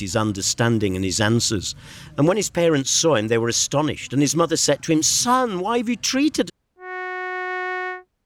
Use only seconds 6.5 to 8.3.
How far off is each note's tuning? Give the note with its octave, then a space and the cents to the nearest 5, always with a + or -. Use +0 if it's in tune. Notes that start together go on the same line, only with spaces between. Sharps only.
F#4 -15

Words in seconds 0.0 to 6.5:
his understanding and his answers. And when his parents saw him, they were astonished. And his mother said to him, Son, why have you treated